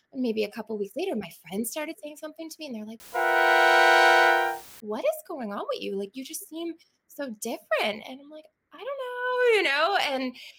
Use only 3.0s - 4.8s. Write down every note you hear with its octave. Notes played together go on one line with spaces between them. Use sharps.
F4 A#4 B4 E5 F#5 G5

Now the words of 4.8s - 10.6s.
"What is going on with you? Like, you just seem so different." And I'm like, I don't know, you know, and